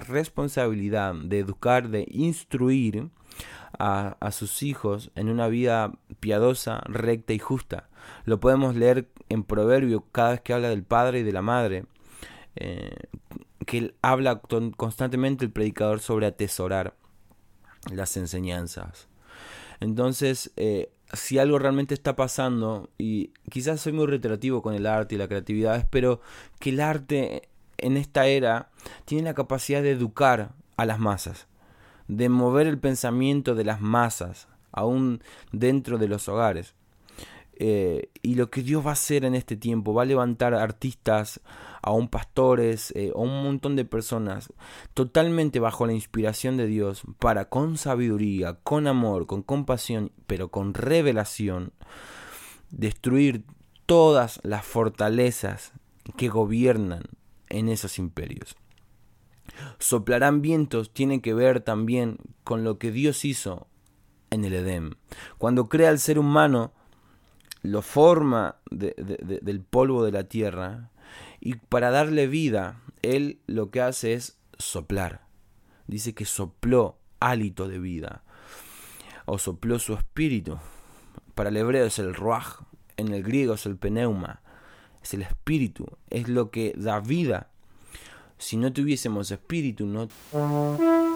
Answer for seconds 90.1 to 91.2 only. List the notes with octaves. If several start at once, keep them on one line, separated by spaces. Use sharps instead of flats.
D3
E4